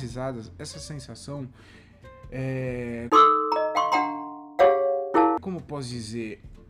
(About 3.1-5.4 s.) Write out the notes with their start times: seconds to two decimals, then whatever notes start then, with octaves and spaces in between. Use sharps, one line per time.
3.12 D#4 A4 C6 D6 E6
3.52 D#5 A#5
3.75 F5 G5 C6 C#6
3.92 D4 F#5 G5 A#5 C6
4.59 G4 G#4 C#5 F5 F#5
5.14 C#4 E4 G#4 A#4 F5 A5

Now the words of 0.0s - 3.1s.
risadas, essa sensação, é,